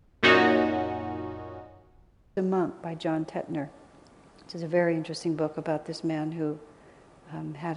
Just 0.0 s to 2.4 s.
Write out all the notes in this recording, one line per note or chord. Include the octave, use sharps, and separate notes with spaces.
F#2 A#2 C#4 D#4 F#4